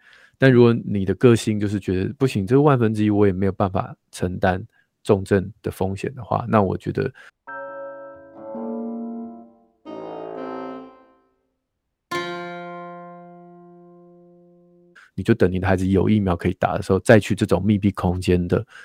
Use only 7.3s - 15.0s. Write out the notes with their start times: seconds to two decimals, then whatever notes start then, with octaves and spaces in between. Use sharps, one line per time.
7.47 C#3 A#5 E6 G6
7.68 E4
8.33 A2 D3 E4
8.54 G3 A#3 E4 F4 A4
9.86 A1 D#4
10.36 C4
12.11 F3 F4